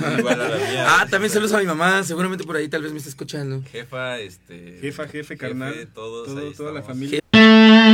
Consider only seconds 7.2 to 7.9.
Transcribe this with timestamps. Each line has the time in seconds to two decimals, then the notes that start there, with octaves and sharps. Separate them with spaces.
7.34 A3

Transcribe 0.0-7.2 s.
Igual a la mía. Ah, también saludos a mi mamá. Seguramente por ahí tal vez me está escuchando. Jefa, este. Jefa, jefe, carnal. todos. Todo- ahí toda la familia.